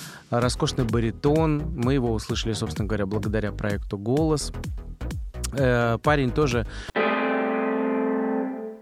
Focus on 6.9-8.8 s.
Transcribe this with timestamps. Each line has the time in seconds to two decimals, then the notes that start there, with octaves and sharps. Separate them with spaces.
6.96 G3 A3 C4 G4 G#4